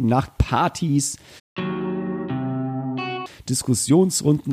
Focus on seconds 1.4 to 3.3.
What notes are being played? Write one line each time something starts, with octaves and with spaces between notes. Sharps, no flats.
D#2 F#3
C3
F#4